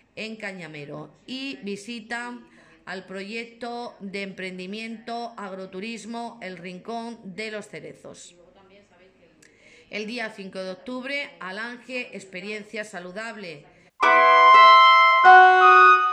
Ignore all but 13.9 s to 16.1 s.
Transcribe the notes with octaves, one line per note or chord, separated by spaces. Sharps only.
B3 E4 C6 D6
E5
F#4 F#5
D#6